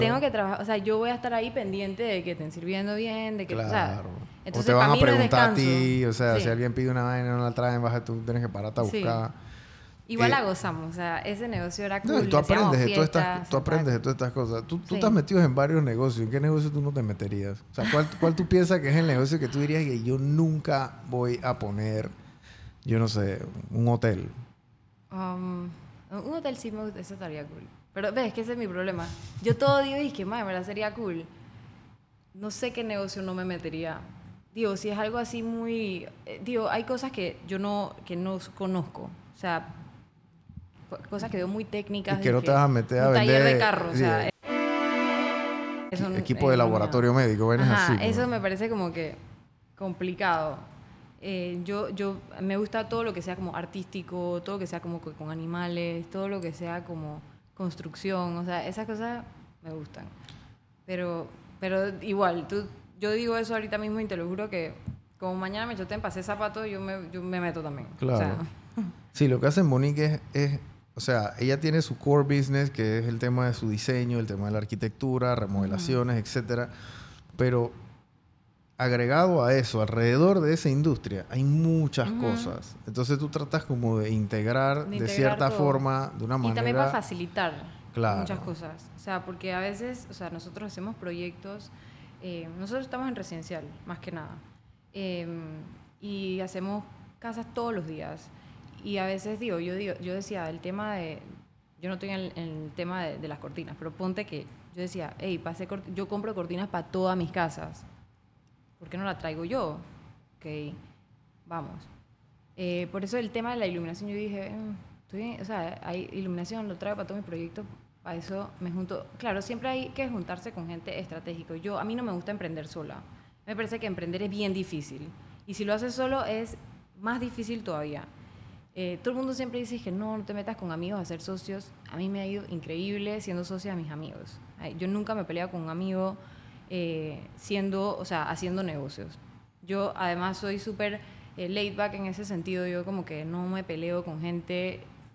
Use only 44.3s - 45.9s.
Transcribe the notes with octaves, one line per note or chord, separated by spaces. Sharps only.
B3 D4 E4